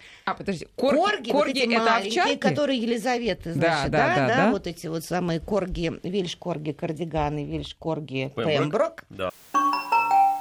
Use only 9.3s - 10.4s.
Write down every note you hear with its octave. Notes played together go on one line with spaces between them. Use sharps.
D4 C#6
B5
B4 A#5
G5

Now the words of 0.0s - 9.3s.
А, подожди, корги, корги, корги вот это овчарки? которые Елизаветы, значит, да, да, да, да, да, да, вот эти вот самые корги, вильш-корги кардиганы, вильш-корги Пемброк, пемброк, да.